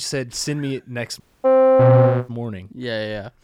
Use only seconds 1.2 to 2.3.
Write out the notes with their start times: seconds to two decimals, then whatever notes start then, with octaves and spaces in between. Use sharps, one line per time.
1.45 C4
1.79 B2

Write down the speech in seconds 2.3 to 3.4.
morning. "Yeah, yeah." yeah."